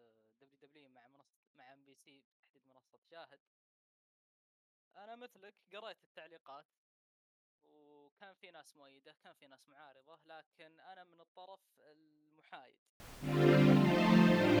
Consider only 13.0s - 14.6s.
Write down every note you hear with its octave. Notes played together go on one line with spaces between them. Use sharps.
D3 G3 C4 F4
F3 A3 D#4 A4 C5
A2 G3 D4 F4 C5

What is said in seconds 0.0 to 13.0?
WWE مع منصه مع MBC تحديد منصة شاهد. أنا مثلك قريت التعليقات وكان في ناس مؤيدة كان في ناس معارضة لكن أنا من الطرف المحايد